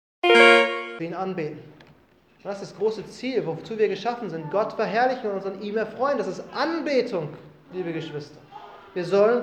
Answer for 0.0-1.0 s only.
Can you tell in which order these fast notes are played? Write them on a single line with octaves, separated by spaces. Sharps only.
F4 A#4 A#3 C#5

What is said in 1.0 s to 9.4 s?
wir ihn anbeten. Und das ist das große Ziel, wozu wir geschaffen sind. Gott verherrlichen und uns an ihm erfreuen. Das ist Anbetung, liebe Geschwister. Wir sollen